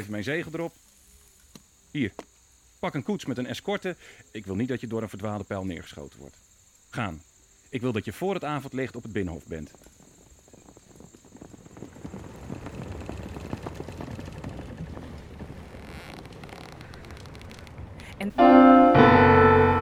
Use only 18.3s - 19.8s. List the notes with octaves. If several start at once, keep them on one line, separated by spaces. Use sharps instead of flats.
C4 D4 F4
F#1 B3 A4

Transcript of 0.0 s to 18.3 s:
even mijn zegel erop. Hier, pak een koets met een escorte. Ik wil niet dat je door een verdwaalde pijl neergeschoten wordt. Gaan. Ik wil dat je voor het avondlicht op het binnenhof bent. En